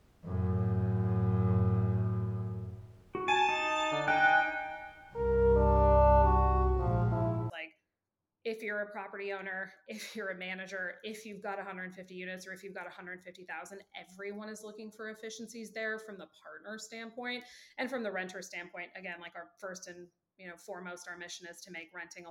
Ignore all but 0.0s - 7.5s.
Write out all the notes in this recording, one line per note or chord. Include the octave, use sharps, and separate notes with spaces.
F#2 A2
F#4
G#5 A5
D#4
D3
D#4 G5 G#5 F#6
C2 G2 A#4
D4
F#4
A#1 G#2 F3
E4